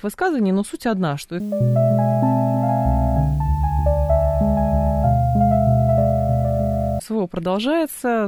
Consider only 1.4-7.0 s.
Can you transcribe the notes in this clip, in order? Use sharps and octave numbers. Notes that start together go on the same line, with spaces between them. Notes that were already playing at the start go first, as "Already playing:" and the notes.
Already playing: G#3
D5
B2
E5
G#3
G#5
C4 A5
C4
F5
G#5
C2
D3 G#5
A5
D2
G#5
D2
D5
D2 E5
G#3
G#5
D2
B2 F5
G#3
F5
E5
B2
E5
G#3 D5
B2
D5
G#3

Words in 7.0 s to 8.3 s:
СВО продолжается,